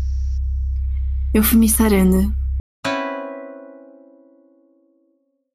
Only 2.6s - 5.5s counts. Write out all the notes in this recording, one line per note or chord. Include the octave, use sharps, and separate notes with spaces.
C4 C#4 E4 B4 F#5 G#5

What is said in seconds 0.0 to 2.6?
Eu fui me sarando